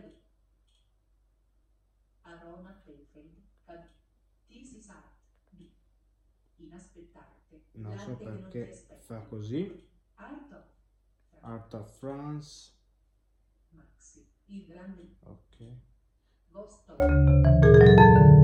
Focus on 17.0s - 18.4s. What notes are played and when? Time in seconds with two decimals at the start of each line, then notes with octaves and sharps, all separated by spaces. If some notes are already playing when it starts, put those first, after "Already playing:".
Already playing: D2 C#5
17.09 C#3
17.27 C3
17.45 E3
17.62 A#2 G#4
17.74 G#4
17.81 F#3
17.87 A4
17.98 F2 A4
18.16 D3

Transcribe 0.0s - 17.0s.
di Aroma Krefeld. Chi si sa? Inaspettate. non so non perché aspetti. fa così. Art of. Art of France. Maxi. Il grande Ok. Vostok.